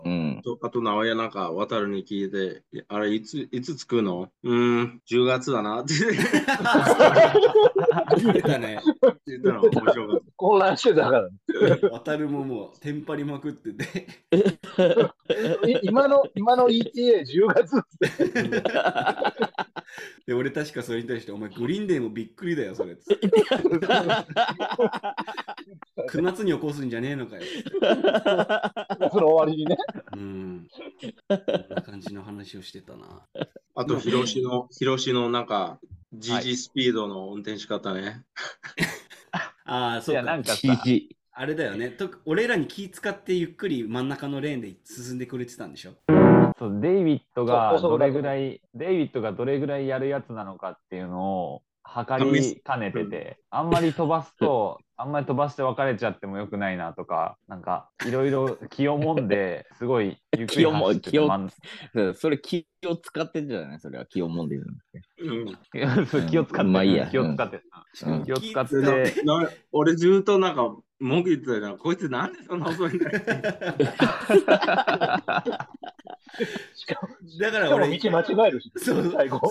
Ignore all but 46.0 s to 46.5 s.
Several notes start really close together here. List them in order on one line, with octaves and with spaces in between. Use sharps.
D#3 F#3 G3 B2 E3